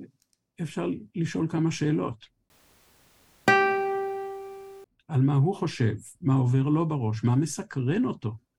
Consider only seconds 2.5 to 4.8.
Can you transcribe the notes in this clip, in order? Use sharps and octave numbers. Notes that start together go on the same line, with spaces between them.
G4